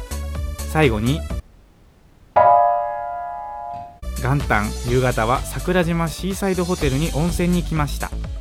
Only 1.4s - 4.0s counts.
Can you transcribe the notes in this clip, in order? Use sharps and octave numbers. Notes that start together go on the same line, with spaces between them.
D5 D#5 F5 G#5 B5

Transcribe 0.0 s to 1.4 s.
最後に